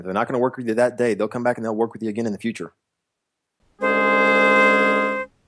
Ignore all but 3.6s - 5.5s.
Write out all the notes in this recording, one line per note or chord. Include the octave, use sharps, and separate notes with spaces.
C2 D3 G#3 C#4 G#4 C5